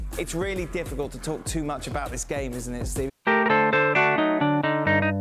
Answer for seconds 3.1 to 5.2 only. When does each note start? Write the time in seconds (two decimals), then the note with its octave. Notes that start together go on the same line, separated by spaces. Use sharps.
3.27 A3 G4 A#4
3.46 A#4
3.50 D3 A4 C5
3.73 D3 A4 C5
3.95 A3 D4 F#4
4.18 F#3 D#4
4.41 D3 D4
4.63 D3 D#4
4.86 G2 D#4
5.02 D#4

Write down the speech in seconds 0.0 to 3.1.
It's really difficult to talk too much about this game, isn't it, Steve?